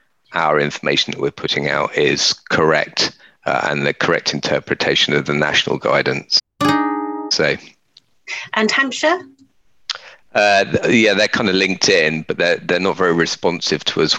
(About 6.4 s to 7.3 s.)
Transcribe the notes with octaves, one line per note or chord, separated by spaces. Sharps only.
D4 D#4 G#4